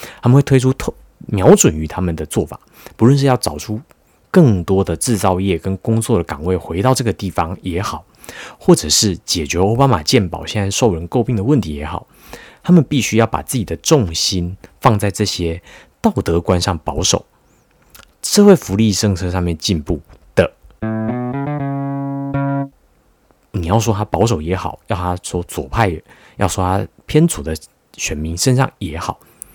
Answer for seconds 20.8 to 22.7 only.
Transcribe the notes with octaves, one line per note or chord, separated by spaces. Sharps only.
A2
B2
C#3
D3
C#3
C#3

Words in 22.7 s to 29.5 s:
你要说他保守也好，要他说左派，要说他偏左的选民身上也好，